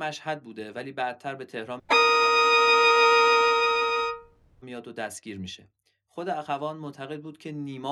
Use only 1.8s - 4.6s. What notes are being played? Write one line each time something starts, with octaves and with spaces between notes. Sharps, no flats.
A#4 D#6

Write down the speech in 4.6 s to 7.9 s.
میاد و دستگیر میشه. خود اخوان معتقد بود که نیما